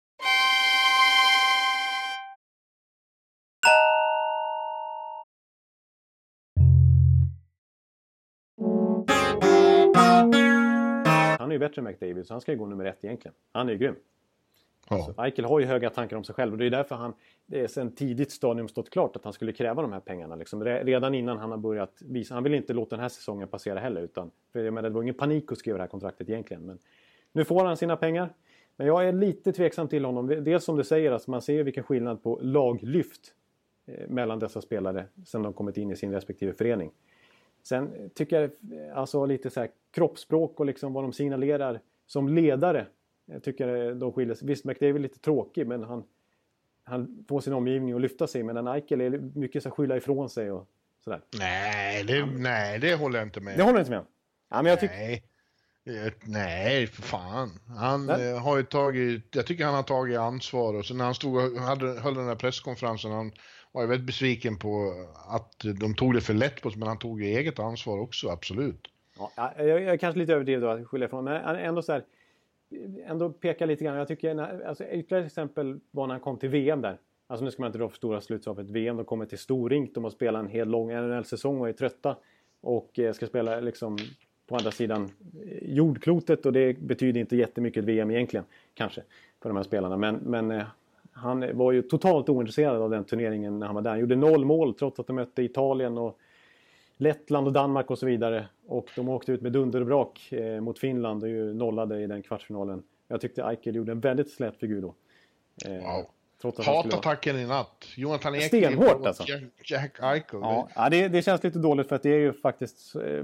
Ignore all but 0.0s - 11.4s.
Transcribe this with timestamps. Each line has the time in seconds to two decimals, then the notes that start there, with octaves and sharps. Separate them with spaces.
0.24 G5 C6
3.63 D#5 F#5 A5 A#5 F#6 F7
6.57 F2 C3
8.60 F#3 G#3 A3
9.08 D2 G2 G#3 C4 C#4 G#4
9.41 G2 F#3 F4 G4
9.94 F3 A#3 F#4 A#4
10.32 C#4
11.05 D#3 A3 C5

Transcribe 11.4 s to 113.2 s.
han är ju bättre än McDavid så han ska ju gå nummer ett egentligen. Han är ju grym. Ja. Eichel har ju höga tankar om sig själv och det är därför han det är sen tidigt stadium stått klart att han skulle kräva de här pengarna. Liksom. Redan innan han har börjat visa. Han vill inte låta den här säsongen passera heller. Utan, för jag menar, det var ingen panik att skriva det här kontraktet egentligen. Men nu får han sina pengar. Men jag är lite tveksam till honom. Dels som du säger, alltså, man ser ju vilken skillnad på laglyft eh, mellan dessa spelare sen de kommit in i sin respektive förening. Sen tycker jag alltså lite så här kroppsspråk och liksom vad de signalerar som ledare. Jag tycker de skiljer sig. Visst, McDavid är lite tråkig men han, han får sin omgivning att lyfta sig. Men Eichel är mycket så här skylla ifrån sig och sådär. Nej, det, nej, det håller jag inte med. Det håller jag inte med om. Ja, men jag tycker... Nej. Eh, Nej, för fan. Han Nej. eh, har ju tagit, jag tycker han har tagit ansvar och så när han stod och hade, höll den där presskonferensen, han var ju väldigt besviken på att de tog det för lätt på sig, men han tog ju eget ansvar också, absolut. Ja, jag, jag är kanske lite överdriven då att skylla ifrån. Men ändå så här. Ändå peka lite grann. Jag tycker när, alltså, ytterligare ett exempel var när han kom till VM där. Alltså nu ska man inte dra för stora slutsatser av ett VM. De kommer till Storink. De har spelat en hel lång NHL-säsong och är trötta. Och eh, ska spela liksom på andra sidan eh, jordklotet. Och det betyder inte jättemycket VM egentligen. Kanske. För de här spelarna. Men, men eh, han var ju totalt ointresserad av den turneringen när han var där. Han gjorde noll mål trots att de mötte Italien och Lettland och Danmark och så vidare. Och de åkte ut med dunder och brak eh, mot Finland och ju nollade i den kvartsfinalen. Jag tyckte Eichel gjorde en väldigt slät figur då. Eh, Wow. Hatattacken i natt. Jonathan Ek Stenhårt, alltså. Jack, Jack Eichel. Ja, ja det, det känns lite dåligt för att det är ju faktiskt... eh,